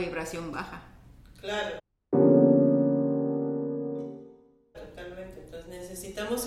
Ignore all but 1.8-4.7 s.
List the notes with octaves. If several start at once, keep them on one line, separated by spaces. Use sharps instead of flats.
D3 F3 A#3 B3 C#4 G4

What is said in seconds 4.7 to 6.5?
totalmente. Entonces necesitamos